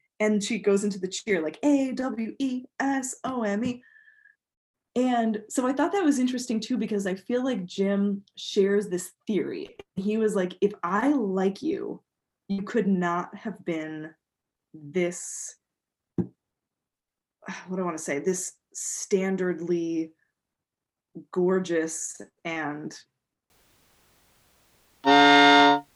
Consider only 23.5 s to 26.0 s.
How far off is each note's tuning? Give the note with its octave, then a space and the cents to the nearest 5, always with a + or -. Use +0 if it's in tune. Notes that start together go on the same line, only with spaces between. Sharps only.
D3 -40 F5 +30 A#5 -15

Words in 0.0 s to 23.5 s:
And she goes into the cheer like A W E S O M E. And so I thought that was interesting too, because I feel like Jim shares this theory. He was like, if I like you, you could not have been this, what do I want to say, this standardly gorgeous and